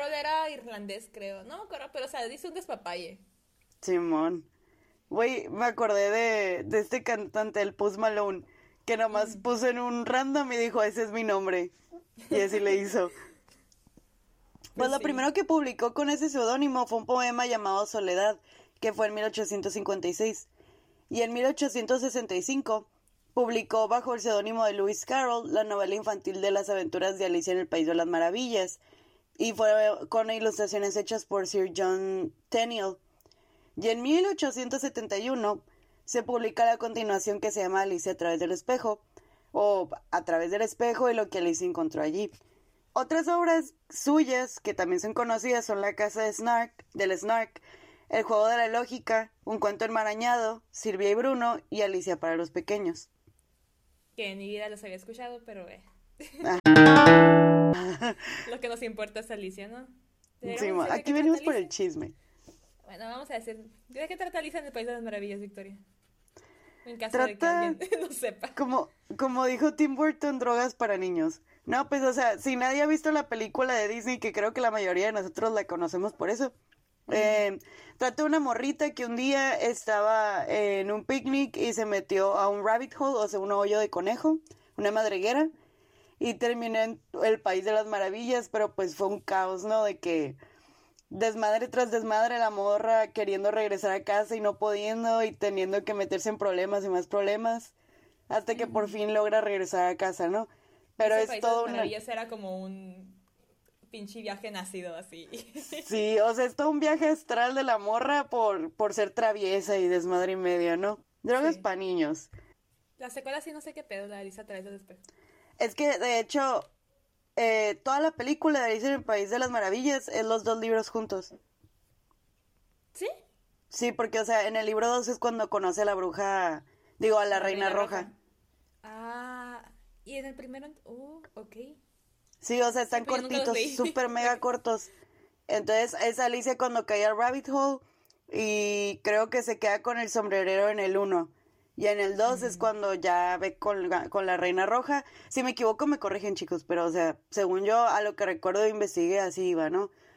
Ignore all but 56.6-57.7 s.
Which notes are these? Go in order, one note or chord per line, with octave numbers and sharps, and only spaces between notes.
D#3
D#3
C#4
D4
E3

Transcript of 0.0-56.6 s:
Carol era irlandés, creo. No pero o sea, dice un despapalle. Simón. Güey, me acordé de, de este cantante, el Post Malone, que nomás mm. puso en un random y dijo, ese es mi nombre. Y así le hizo. Pues, pues lo primero que publicó con ese seudónimo fue un poema llamado Soledad, que fue en 1856. Y en 1865 publicó bajo el seudónimo de Lewis Carroll la novela infantil de las aventuras de Alicia en el País de las Maravillas, y fue con ilustraciones hechas por Sir John Tenniel. Y en 1871 se publica la continuación que se llama Alicia a través del espejo, o a través del espejo y lo que Alicia encontró allí. Otras obras suyas que también son conocidas son La casa de Snark, del Snark, el juego de la lógica, Un cuento enmarañado, Silvia y Bruno y Alicia para los pequeños. Que en mi vida los había escuchado, pero eh.